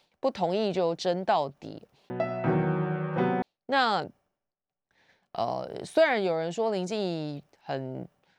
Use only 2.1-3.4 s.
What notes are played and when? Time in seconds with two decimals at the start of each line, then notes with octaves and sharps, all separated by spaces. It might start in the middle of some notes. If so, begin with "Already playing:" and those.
Already playing: B2 F#3 B3
2.20 E5
2.44 E2 D#3 F#3
3.16 C3 F#3 B3